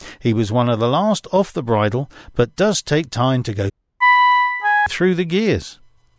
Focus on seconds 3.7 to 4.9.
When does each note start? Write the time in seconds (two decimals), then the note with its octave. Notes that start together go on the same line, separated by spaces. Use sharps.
4.01 B5
4.63 G#5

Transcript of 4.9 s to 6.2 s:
through the gears.